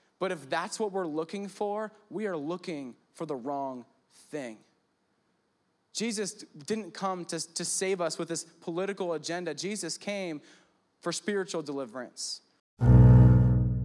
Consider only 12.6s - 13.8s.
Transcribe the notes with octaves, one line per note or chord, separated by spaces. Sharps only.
B1 G#2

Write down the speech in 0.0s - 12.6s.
But if that's what we're looking for, we are looking for the wrong thing. Jesus didn't come to, to save us with this political agenda. Jesus came for spiritual deliverance,